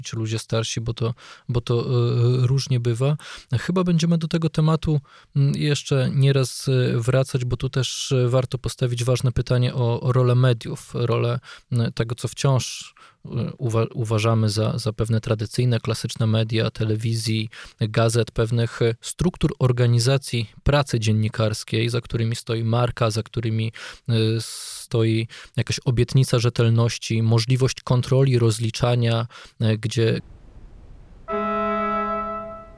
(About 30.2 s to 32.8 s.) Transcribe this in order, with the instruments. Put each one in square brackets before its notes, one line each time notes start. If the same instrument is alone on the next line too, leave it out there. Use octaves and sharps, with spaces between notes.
[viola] G#3 [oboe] E5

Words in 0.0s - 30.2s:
czy ludzie starsi, bo to, bo to różnie bywa. Chyba będziemy do tego tematu jeszcze nieraz wracać, bo tu też warto postawić ważne pytanie o, o rolę mediów, rolę tego, co wciąż uwa uważamy za, za pewne tradycyjne, klasyczne media, telewizji, gazet, pewnych struktur organizacji pracy dziennikarskiej, za którymi stoi marka, za którymi y, stoi jakaś obietnica rzetelności, możliwość kontroli, rozliczania, y, gdzie,